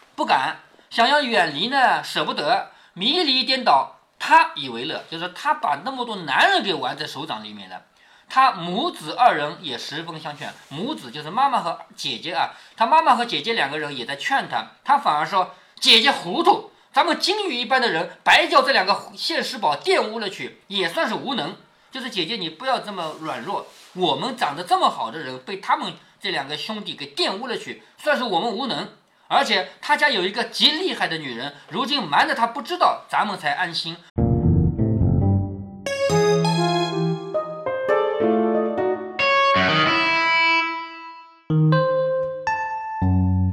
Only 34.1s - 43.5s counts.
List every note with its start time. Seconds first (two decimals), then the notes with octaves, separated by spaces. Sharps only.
34.18 F1 C#2 A#2
34.41 F#1 E2 A#2 D3
34.79 A2 C3
35.01 F#1 F2
35.21 G2 G3
35.86 C#5
36.09 E3 G#4 D#6
36.44 G#5 A5
36.56 F4
36.91 G4
37.34 D#5
37.66 C5
37.89 G#4 A4 D5
38.20 A3 E4 F4
38.55 D#5
38.78 D#4 F#4
39.20 C#5
39.56 F#2
39.68 D#3
39.87 E4
41.50 D#3
41.72 C5
42.47 A5
43.02 F#2